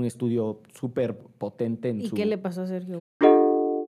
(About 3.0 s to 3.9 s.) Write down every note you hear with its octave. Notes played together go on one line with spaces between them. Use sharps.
D4 F4 G4 A4 D#5 F#5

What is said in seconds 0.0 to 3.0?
estudio súper potente en ¿Y su... qué le pasó a Sergio